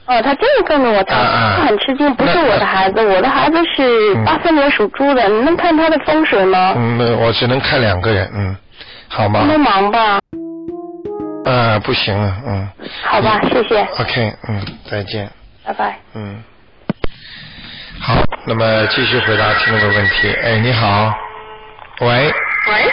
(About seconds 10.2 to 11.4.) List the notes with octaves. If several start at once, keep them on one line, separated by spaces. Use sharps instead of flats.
E4
F4
G#4
D#4